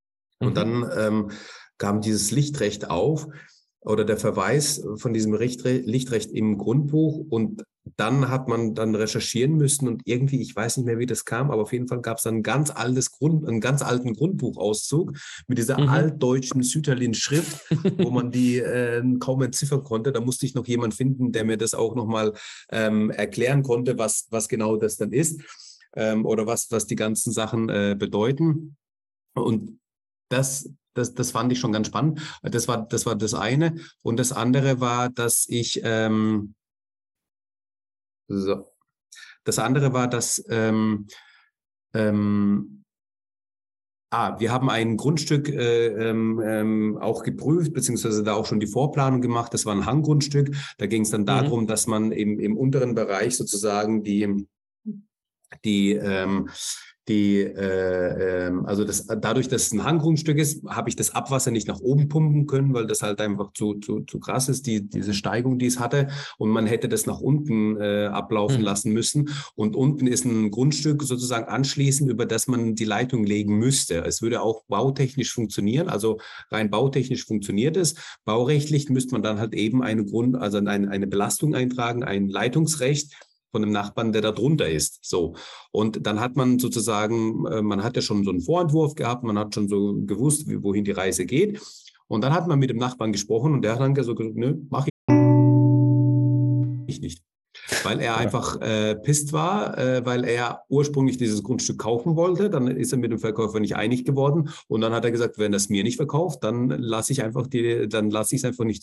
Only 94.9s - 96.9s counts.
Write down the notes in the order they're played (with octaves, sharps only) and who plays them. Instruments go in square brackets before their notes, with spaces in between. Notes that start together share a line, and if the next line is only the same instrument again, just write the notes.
[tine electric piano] B2 D4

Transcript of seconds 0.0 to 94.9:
Und mhm. dann ähm, kam dieses Lichtrecht auf oder der Verweis von diesem Lichtrecht im Grundbuch und dann hat man dann recherchieren müssen und irgendwie, ich weiß nicht mehr, wie das kam, aber auf jeden Fall gab es dann ein ganz altes Grund, einen ganz alten Grundbuchauszug mit dieser mhm. altdeutschen Süterlin-Schrift, wo man die äh, kaum entziffern konnte. Da musste ich noch jemand finden, der mir das auch nochmal ähm, erklären konnte, was, was genau das dann ist ähm, oder was, was die ganzen Sachen äh, bedeuten. Und das, das, das fand ich schon ganz spannend. Das war, das war das eine. Und das andere war, dass ich ähm, so. Das andere war, dass ähm, ähm, ah, wir haben ein Grundstück äh, ähm, ähm, auch geprüft, beziehungsweise da auch schon die Vorplanung gemacht. Das war ein Hanggrundstück. Da ging es dann mhm. darum, dass man im, im unteren Bereich sozusagen die die ähm, die, äh, äh, also das, dadurch, dass es ein Hanggrundstück ist, habe ich das Abwasser nicht nach oben pumpen können, weil das halt einfach zu, zu, zu krass ist, die, diese Steigung, die es hatte. Und man hätte das nach unten äh, ablaufen mhm. lassen müssen. Und unten ist ein Grundstück sozusagen anschließend, über das man die Leitung legen müsste. Es würde auch bautechnisch funktionieren, also rein bautechnisch funktioniert es. Baurechtlich müsste man dann halt eben eine Grund, also eine, eine Belastung eintragen, ein Leitungsrecht von dem Nachbarn, der da drunter ist. So. Und dann hat man sozusagen, äh, man hat ja schon so einen Vorentwurf gehabt, man hat schon so gewusst, wohin die Reise geht. Und dann hat man mit dem Nachbarn gesprochen und der hat dann gesagt, nö, mache